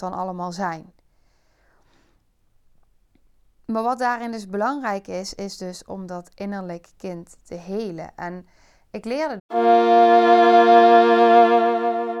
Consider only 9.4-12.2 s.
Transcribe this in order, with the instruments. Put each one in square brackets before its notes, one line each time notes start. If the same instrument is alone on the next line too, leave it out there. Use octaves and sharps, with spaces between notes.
[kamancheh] A#3 F4